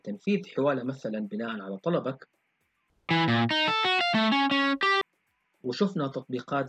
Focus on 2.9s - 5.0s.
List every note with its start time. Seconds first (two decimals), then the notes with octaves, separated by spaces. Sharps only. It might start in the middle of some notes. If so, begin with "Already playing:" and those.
3.11 E3
3.28 A#2
3.51 D#4
3.68 A4
3.85 F#4
4.01 F5
4.14 A3
4.32 C#4
4.51 C#4
4.83 G4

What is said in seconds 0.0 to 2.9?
تنفيذ حوالة مثلا بناء على طلبك.